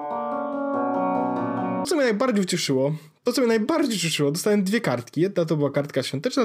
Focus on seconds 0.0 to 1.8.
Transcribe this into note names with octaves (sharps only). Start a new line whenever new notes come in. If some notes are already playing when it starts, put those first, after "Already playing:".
Already playing: D3
A#3
C#4
C#4
B2
F#3
B2
A#2
F#3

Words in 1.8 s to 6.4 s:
co mnie najbardziej ucieszyło, to co mnie najbardziej ucieszyło, dostałem dwie kartki. Jedna to była kartka świąteczna,